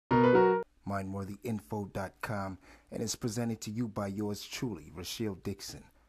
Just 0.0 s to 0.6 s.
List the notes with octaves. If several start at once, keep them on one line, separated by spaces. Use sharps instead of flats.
B2 A#4
B4
F#3 F#4 A#4